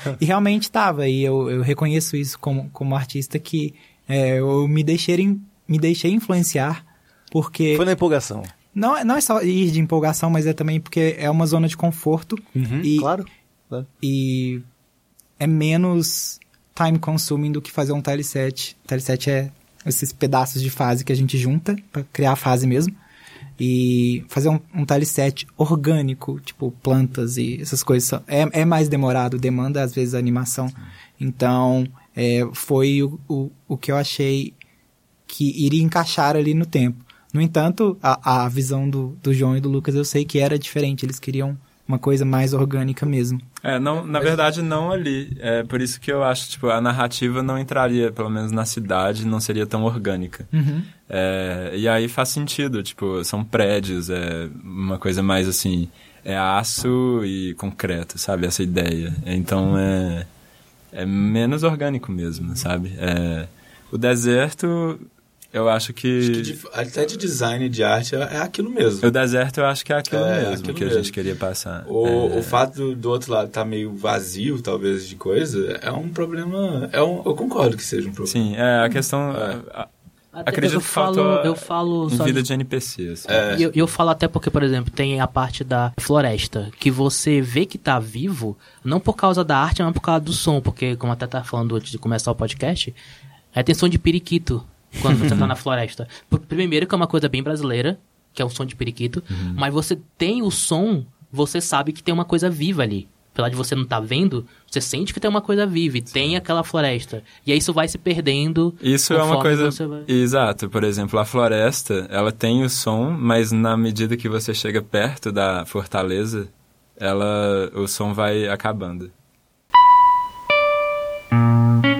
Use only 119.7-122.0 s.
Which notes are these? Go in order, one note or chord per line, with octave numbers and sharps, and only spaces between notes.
B5
D5
A#2
C#4